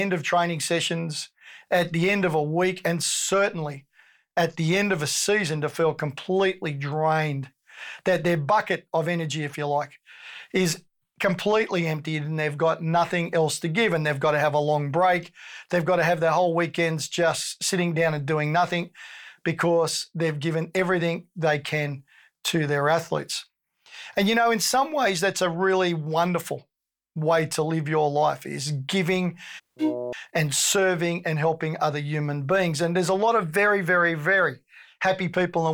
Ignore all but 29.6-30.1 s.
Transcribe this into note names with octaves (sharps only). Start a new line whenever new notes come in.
B2 D#4